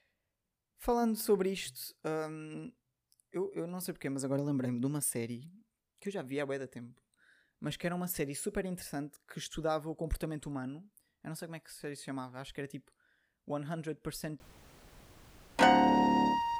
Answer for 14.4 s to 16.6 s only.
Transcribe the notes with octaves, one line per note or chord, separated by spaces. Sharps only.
D1 D3 F3 F#5 A#5